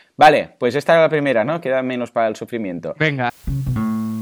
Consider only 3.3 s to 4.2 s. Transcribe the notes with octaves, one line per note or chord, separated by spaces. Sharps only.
C#3
B2
A2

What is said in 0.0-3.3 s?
Vale, pues esta era la primera, ¿no? Queda menos para el sufrimiento. Venga.